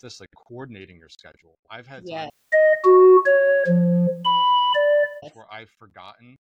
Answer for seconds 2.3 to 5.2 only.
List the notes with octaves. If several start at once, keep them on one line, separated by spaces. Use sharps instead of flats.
D#5
F#4
C#5
F3
B5
D5